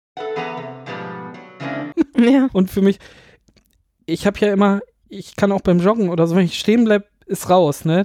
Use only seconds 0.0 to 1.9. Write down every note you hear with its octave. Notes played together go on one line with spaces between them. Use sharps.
A4 B4 F#5
E3 B3 G#4 B4 F#5 A#5
C3
G#2 B2 F3 G3 B3
F#3
C#3 E3 G#3 A#3 C4 D4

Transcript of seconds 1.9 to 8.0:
Ja. Und für mich, ich habe ja immer, ich kann auch beim Joggen oder so, wenn ich stehen bleibe, ist raus, ne?